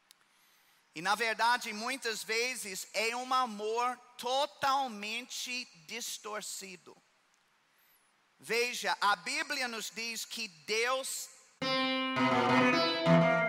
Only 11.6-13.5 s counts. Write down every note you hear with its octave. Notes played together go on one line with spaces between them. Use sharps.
C4
B2
A#2
B2
B3
E4
E2
A#3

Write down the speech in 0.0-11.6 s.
E na verdade, muitas vezes é um amor totalmente distorcido. Veja, a Bíblia nos diz que Deus